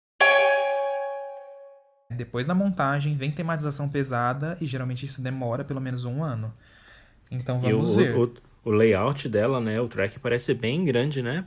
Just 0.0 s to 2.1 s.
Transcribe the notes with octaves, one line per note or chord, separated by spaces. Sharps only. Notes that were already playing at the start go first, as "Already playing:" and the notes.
C#5 G5 G#5